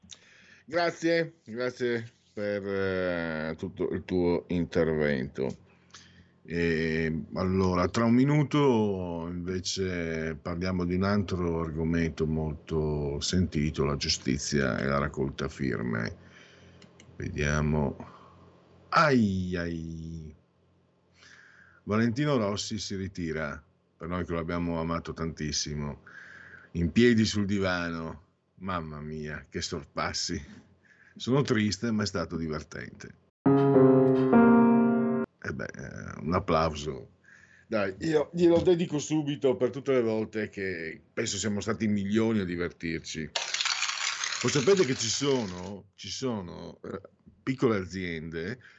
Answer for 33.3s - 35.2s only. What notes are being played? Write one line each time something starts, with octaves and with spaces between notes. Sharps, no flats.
C#3
C3
A#3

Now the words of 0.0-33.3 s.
Grazie, grazie per eh, tutto il tuo intervento. E, allora, tra un minuto invece parliamo di un altro argomento molto sentito, la giustizia e la raccolta firme. Vediamo. Ai, ai. Valentino Rossi si ritira, per noi che lo abbiamo amato tantissimo, in piedi sul divano. Mamma mia, che sorpassi. Sono triste, ma è stato divertente.